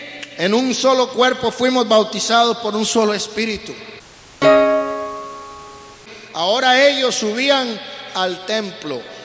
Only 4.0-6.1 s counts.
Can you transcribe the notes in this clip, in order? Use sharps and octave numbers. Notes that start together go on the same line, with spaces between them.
C#4 G#4 D#5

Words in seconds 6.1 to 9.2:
Ahora ellos subían al templo,